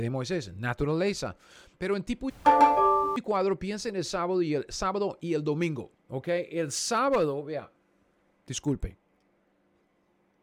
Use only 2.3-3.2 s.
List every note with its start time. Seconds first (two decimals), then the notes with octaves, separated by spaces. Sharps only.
2.45 D4 A4 C5 F5 A5 D6
2.61 D4
2.76 G4 D5 A5 D6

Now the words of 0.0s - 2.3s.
de Moisés. Naturaleza. Pero en tipo